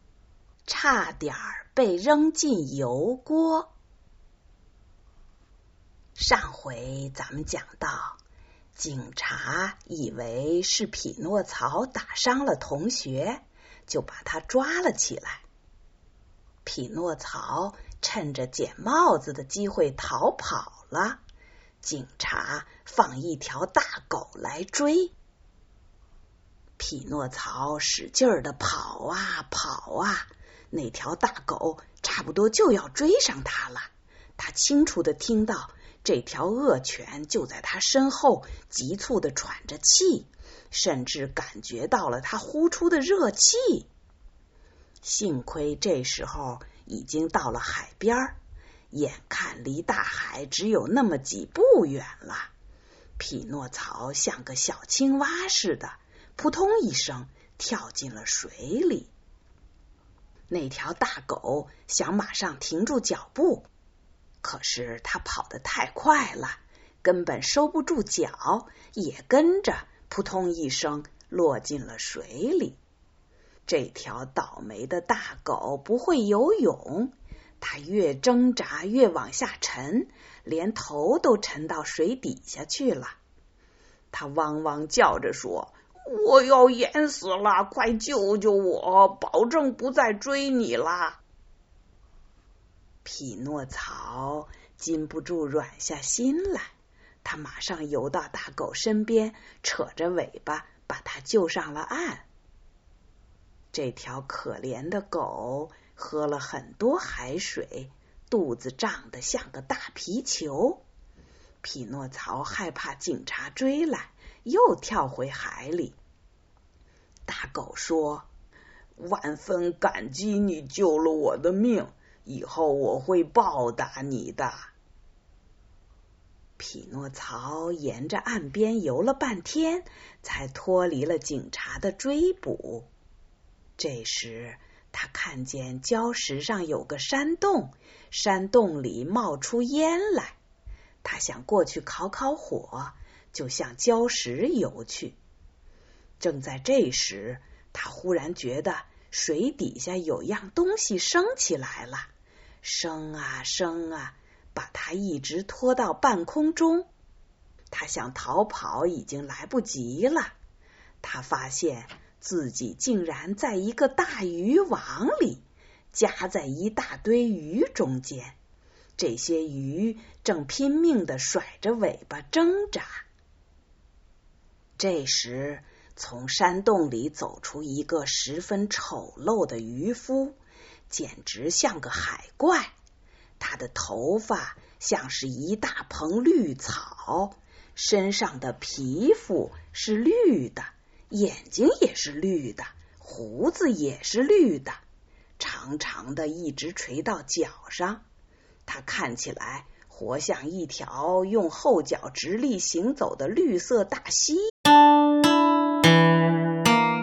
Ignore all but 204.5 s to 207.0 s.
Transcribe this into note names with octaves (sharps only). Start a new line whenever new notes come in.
D4
E4
E3
A#3